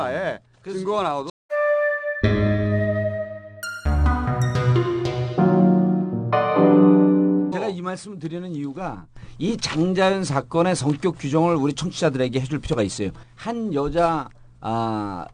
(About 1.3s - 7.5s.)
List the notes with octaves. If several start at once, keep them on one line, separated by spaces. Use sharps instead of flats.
D5
G#2 D#5
F6
D2
B3
B2
A#6
B2
F4
B2
D#3 F#3 A#3 D#4 F4
A#2
A4 D5 D#5 F#5 C6 D#6
E3 F#3 C4 D4 G4 B4